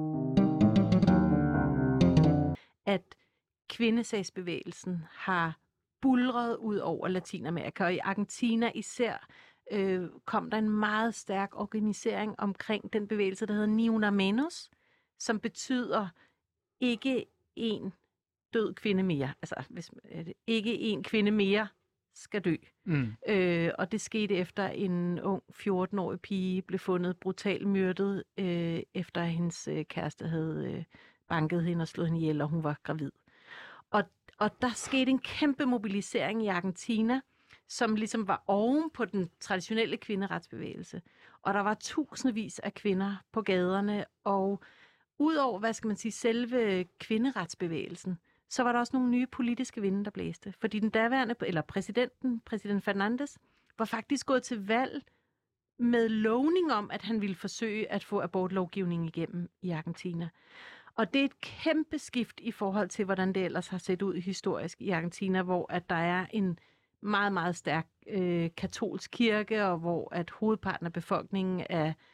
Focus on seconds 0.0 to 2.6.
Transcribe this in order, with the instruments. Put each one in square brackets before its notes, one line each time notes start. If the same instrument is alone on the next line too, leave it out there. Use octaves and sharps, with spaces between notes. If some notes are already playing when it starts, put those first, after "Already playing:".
Already playing: [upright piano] D#3
C3
[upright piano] D#3 [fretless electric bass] G3
[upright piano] A2 [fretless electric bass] G#3
[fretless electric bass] G3
[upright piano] E3
[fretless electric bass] F#3
G3
[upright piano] D#2 [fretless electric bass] F#3
[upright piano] D3
C2
C3
[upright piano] F2 [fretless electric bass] F3
[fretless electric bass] D#3
[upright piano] D3 [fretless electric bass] E3